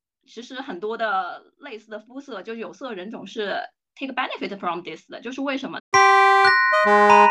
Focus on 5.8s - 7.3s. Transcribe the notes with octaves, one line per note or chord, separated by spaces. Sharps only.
G4 C6 B6 D7
F#6 A#6
D#5
G#3
A#5 B5 D#7